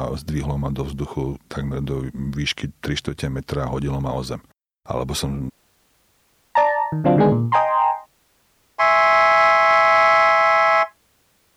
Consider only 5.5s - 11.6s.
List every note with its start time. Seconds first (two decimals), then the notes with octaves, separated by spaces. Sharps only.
6.55 D5 A5 A#5
6.92 D#3
7.04 D3 F#3 C4 D4 F4
7.17 D3 D#3 G#3 B3 D4 G#4
7.32 A#2
7.52 D#5 G5 G#5 A#5 C6
8.79 E5 G#5 C6 C#6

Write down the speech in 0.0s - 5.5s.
zdvihlo ma do vzduchu takmer do výšky 3 metra a hodilo ma o zem alebo som